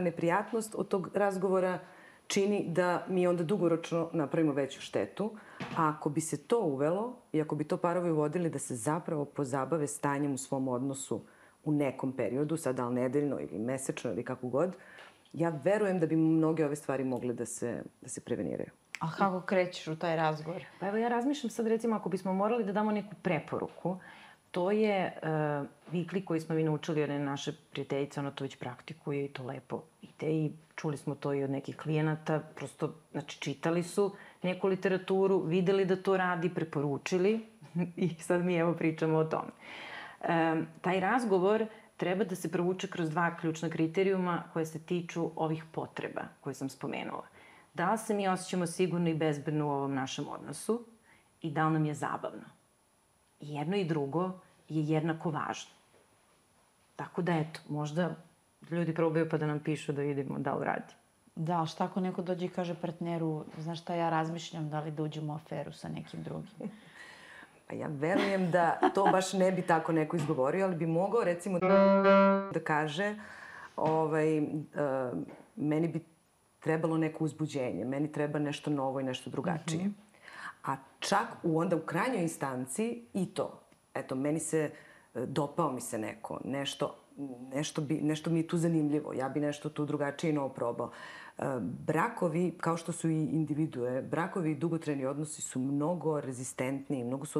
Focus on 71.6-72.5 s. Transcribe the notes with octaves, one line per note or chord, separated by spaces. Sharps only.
F#3
G3
G3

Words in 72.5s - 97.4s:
da kaže ovaj, uh, meni bi trebalo neko uzbuđenje, meni treba nešto novo i nešto drugačije. Mm -hmm. A čak u onda u krajnjoj instanci i to. Eto, meni se dopao mi se neko, nešto, nešto, bi, nešto mi je tu zanimljivo, ja bi nešto tu drugačije i novo probao. Brakovi, kao što su i individue, brakovi i dugotreni odnosi su mnogo rezistentniji, mnogo su